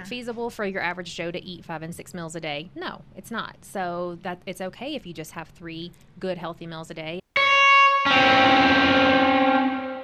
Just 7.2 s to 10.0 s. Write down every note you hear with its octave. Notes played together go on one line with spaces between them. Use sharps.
C#5
C4 C#4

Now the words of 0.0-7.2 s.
it feasible for your average Joe to eat five and six meals a day? No, it's not. So that it's okay if you just have three good healthy meals a day.